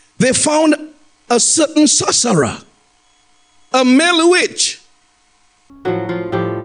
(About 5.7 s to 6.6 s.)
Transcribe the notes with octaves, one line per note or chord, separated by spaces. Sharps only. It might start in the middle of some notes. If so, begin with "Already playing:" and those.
Already playing: C#4
A2 F3 F#3 F#4
F3 F4
A2 F3 G3 G4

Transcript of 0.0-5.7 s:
they found a certain sorcerer, a male witch,